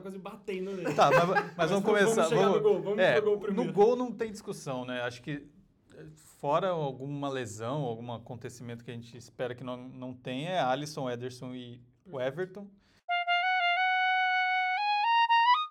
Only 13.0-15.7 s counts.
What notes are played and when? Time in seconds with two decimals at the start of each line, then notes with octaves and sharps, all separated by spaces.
13.09 F5
13.26 F5
13.43 F#5
13.60 F5
13.77 F#5
14.77 G#5
15.04 A#5
15.28 A#5
15.46 B5
15.54 D#6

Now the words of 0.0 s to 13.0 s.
quase batendo nele. Tá, mas, mas vamos vamos começar. chegar no gol, vamos é, gol primeiro. No gol não tem discussão, né? Acho que fora alguma lesão, algum acontecimento que a gente espera que não, não tenha, é Alisson, Ederson e o Everton.